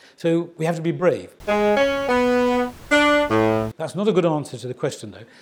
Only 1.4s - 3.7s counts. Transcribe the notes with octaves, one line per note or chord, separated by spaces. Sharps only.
G#3
C#4
B3
D4
A2